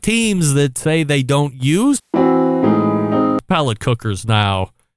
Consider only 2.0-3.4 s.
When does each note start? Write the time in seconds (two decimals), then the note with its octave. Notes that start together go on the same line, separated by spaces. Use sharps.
2.14 E3 C4 F#4
2.62 A2 E3 G#3 D#4 G#4
3.12 G#3 C4 D#4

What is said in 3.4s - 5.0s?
pellet cookers now